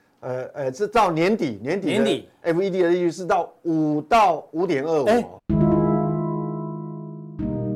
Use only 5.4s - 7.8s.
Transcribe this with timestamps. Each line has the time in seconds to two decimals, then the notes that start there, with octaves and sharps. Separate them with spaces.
5.50 D#3 G#3 E4
5.61 F4
5.72 E4
7.39 B2 G3 A#3 D#4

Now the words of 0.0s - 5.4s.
呃呃，是到年底年底年底 FED 的利率是到五到五点二五。